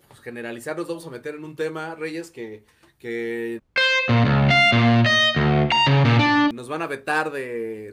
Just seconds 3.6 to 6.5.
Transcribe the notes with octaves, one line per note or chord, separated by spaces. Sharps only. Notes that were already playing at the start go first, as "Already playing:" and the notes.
C5
A#2
C#2
F5
A#2
D#5
D2
A#5
C#3
A#2
D4